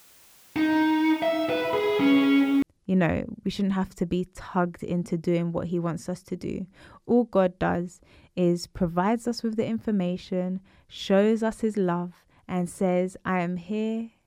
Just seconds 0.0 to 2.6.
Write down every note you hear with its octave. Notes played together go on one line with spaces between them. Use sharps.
D#4
E5
B4
G#4
C#4